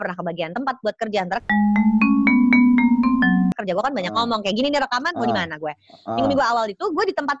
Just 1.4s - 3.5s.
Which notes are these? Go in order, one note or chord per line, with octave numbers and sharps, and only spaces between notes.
G#3
A3
C#4
B3
B3
A#3
C4
F#3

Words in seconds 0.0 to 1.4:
pernah kebagian tempat buat kerja. Antara